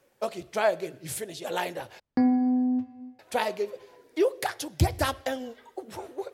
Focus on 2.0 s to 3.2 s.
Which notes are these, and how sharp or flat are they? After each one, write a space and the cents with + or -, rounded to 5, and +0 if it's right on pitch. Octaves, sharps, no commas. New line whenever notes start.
B3 +35